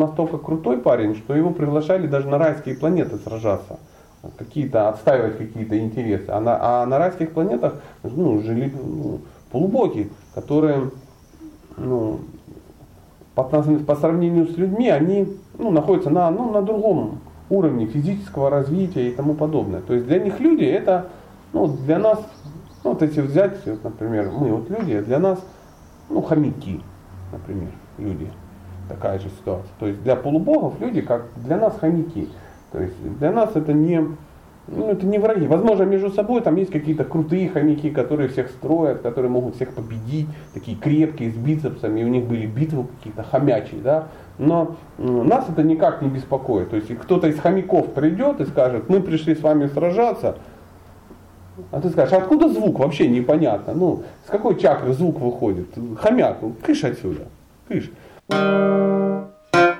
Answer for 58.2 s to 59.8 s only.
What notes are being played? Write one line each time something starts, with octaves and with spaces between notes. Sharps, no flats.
D#3 G3
F3